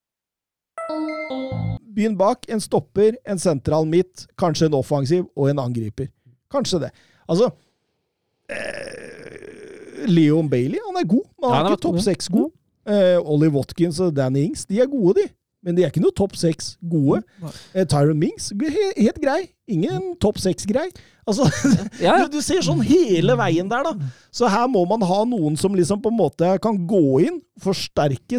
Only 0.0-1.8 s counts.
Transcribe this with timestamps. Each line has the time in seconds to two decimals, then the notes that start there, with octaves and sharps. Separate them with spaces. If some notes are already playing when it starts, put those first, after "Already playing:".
0.78 E5
0.89 D#4
1.08 C7
1.30 C4
1.52 A1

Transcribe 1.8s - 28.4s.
begynn bak. En stopper, en sentral midt, kanskje en offensiv og en angriper. Kanskje det. Altså eh, Leon Bailey, han er god, han er ja, ikke topp god. seks god. Eh, Ollie Watkins og Danny Ings, de er gode, de. Men de er ikke noe topp seks gode. Eh, Tyron Mings, helt, helt grei. Ingen topp seks-grei. Altså, Ja, ja. du, du ser sånn hele veien der, da. Så her må man ha noen som liksom på en måte kan gå inn, forsterke